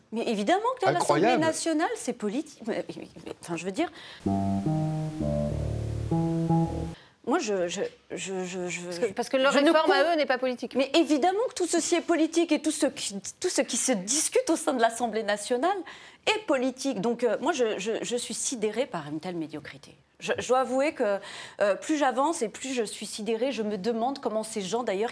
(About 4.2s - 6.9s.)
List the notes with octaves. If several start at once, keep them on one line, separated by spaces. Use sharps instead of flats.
G2
D#3
D2
D1
E3
E3
D#1